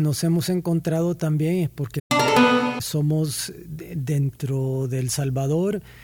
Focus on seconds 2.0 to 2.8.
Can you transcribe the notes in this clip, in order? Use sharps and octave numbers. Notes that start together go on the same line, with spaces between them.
D4
A#4
A4
B3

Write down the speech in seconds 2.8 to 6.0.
somos dentro del Salvador